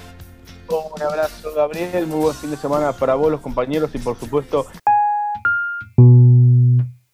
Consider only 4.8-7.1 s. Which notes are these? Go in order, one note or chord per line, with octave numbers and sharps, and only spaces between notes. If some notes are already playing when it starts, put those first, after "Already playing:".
G#5
F6
B2